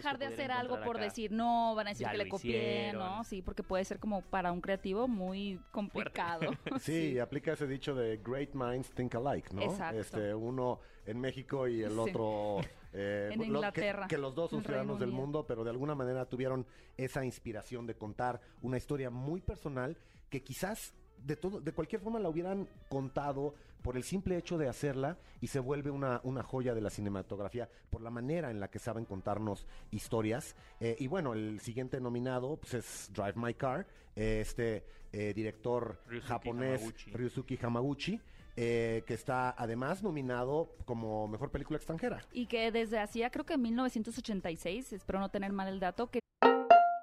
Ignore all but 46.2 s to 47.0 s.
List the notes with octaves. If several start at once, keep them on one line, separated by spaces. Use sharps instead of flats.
C4 A#4
F5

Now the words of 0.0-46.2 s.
dejar que de hacer algo por acá. decir, no, van a decir Ya que le copié, hicieron. ¿no? Sí, porque puede ser como para un creativo muy complicado. Sí, aplica ese dicho de great minds think alike, ¿no? Exacto. Este, uno en México y el Sí. otro eh, En lo- que- Inglaterra, Que, los dos son ciudadanos del mundo, pero de alguna manera tuvieron esa inspiración de contar una historia muy personal que quizás de todo, de cualquier forma la hubieran contado por el simple hecho de hacerla y se vuelve una, una joya de la cinematografía por la manera en la que saben contarnos historias. Eh, y bueno, el siguiente nominado pues, es Drive My Car, eh, este eh, director Ryusuke japonés Hamaguchi. Ryusuke Hamaguchi, eh, que está además nominado como mejor película extranjera. Y que desde hacía, creo que en 1986, espero no tener mal el dato, que